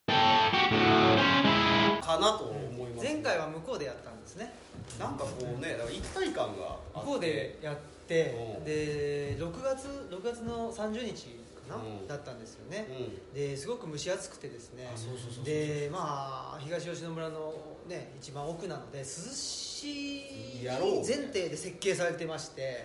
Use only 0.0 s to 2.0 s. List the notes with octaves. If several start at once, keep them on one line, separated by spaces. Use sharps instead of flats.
A4 G5
F#4 G4
A2 F#3
C#4 C5
G#3 E4